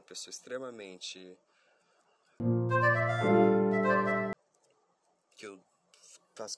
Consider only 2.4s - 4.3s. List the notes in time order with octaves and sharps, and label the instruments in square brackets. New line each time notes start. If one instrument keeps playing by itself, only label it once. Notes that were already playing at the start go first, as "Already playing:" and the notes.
Already playing: [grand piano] A#2 F3 A#3
[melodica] C5
D5
E5
F5
[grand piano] G3 D4 F4 A4
[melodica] E5
C5
D5
E5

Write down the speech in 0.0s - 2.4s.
uma pessoa extremamente.